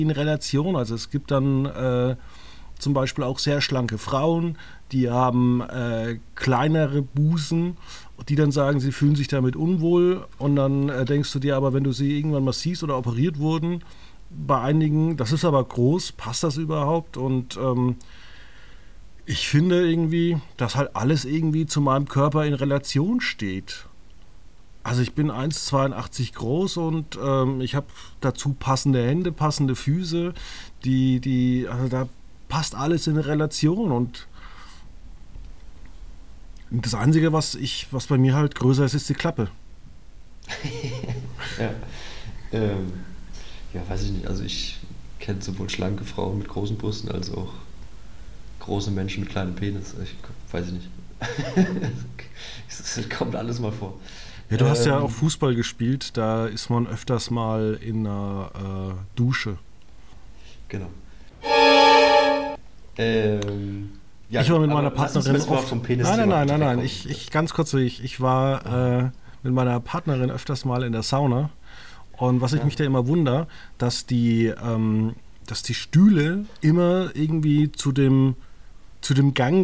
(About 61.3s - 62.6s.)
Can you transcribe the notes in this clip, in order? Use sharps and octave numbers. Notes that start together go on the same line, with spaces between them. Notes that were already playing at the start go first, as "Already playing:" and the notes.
C#4 A4 A#4 D5 G#5 A5